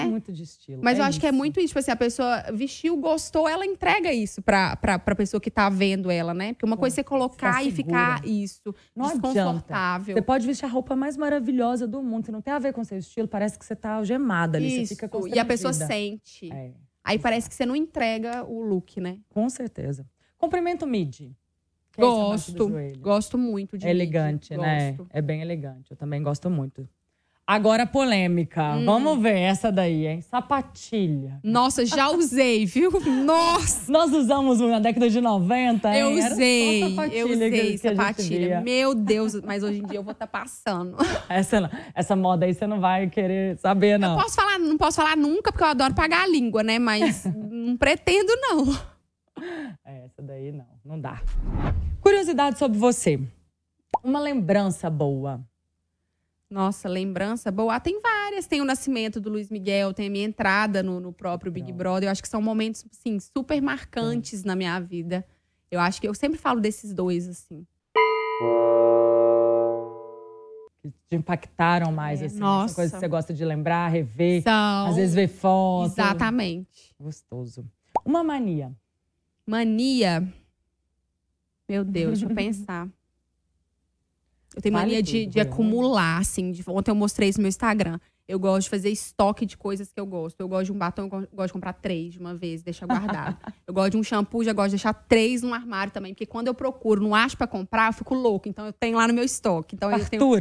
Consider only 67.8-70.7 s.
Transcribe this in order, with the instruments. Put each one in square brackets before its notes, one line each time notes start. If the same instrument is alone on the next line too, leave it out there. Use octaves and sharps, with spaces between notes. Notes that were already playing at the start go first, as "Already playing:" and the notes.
[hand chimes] A4 B5 C7
[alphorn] A#2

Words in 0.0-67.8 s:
É muito de estilo. Mas é eu acho que é muito isso. Tipo assim, a pessoa vestiu, gostou, ela entrega isso pra, pra, pra pessoa que tá vendo ela, né? Porque uma Pô, coisa é você colocar ficar e ficar isso, Não adianta. desconfortável. Você pode vestir a roupa mais maravilhosa do mundo. Se não tem a ver com seu estilo, parece que você tá algemada ali. Você Isso. fica e a pessoa sente. É, Aí parece que você não entrega o look, né? com certeza. Comprimento midi. que é Gosto. Gosto muito de É elegante, midi. né? Gosto. É bem elegante. Eu também gosto muito. Agora, polêmica. Hum. Vamos ver essa daí, hein? Sapatilha. Nossa, já usei, viu? Nossa! Nós usamos na década de 90, hein? Eu usei, eu usei sapatilha. Meu Deus, mas hoje em dia eu vou estar passando. Essa, não- essa moda aí você não vai querer saber, não. Eu posso falar, não posso falar nunca, porque eu adoro pagar a língua, né? Mas não pretendo, não. É, essa daí não, não dá. Curiosidade sobre você. Uma lembrança boa. Nossa, lembrança boa. Ah, tem várias. Tem o nascimento do Luiz Miguel, tem a minha entrada no, no próprio Big Legal. Brother. Eu acho que são momentos, assim, super marcantes na minha vida. Eu acho que eu sempre falo desses dois, assim.